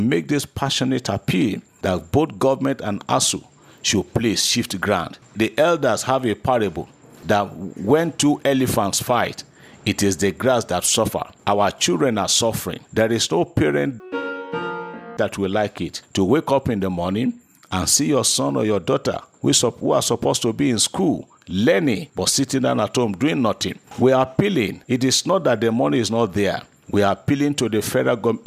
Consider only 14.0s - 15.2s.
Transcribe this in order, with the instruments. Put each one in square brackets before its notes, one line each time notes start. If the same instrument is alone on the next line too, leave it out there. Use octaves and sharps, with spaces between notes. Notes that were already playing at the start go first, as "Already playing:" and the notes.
Already playing: [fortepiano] F#4
[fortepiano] C#4 [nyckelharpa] A#4
[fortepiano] F3 [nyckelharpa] A#4
[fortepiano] A#3